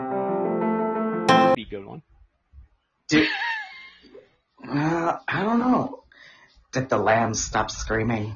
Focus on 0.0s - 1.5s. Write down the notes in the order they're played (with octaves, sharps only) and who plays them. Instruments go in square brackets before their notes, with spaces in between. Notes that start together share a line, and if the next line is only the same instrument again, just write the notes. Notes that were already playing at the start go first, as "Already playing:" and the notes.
Already playing: [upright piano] C3
G3
F3
A3
A3
A3
A3
F3
[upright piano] A2 [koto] C4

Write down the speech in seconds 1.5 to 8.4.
be a good one. Dude, uh, I don't know. Did the lamb stop screaming?